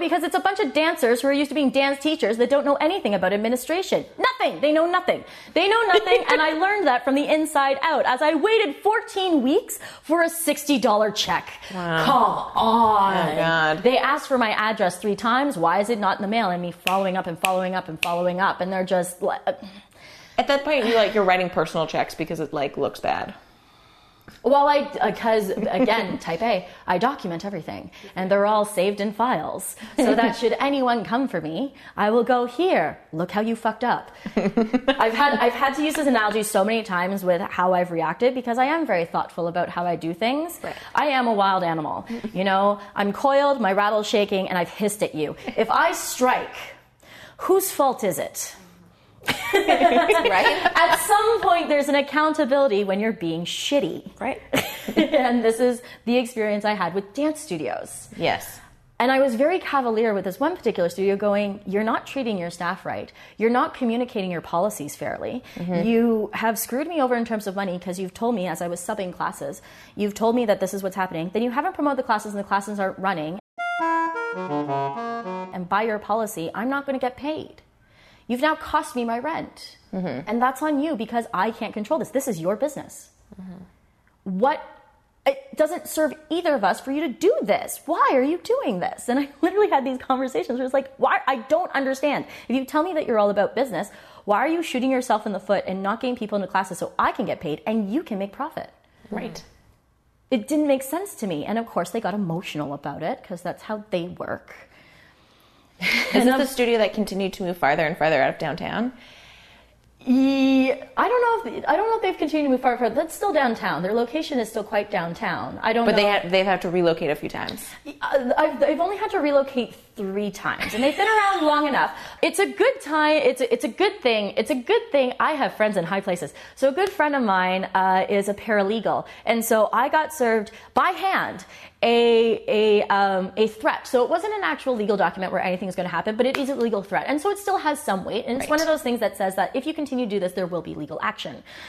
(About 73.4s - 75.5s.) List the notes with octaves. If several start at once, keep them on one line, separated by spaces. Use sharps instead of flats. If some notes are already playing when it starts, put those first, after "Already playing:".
F5
E4
A#4
F#3
D3
C#3
A#3
F#3